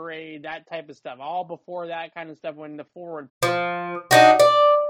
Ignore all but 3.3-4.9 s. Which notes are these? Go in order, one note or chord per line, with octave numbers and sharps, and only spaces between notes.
F3
D4 D#4 F#4
D5